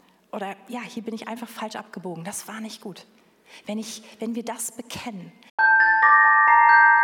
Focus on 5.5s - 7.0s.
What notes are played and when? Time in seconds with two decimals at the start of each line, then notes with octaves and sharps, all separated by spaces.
5.59 A5 G6
5.80 G6 A6
6.02 D6 A#6
6.25 A5
6.47 A#5 C7
6.69 G6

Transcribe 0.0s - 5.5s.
oder ja, hier bin ich einfach falsch abgebogen, das war nicht gut. Wenn, ich, wenn wir das bekennen,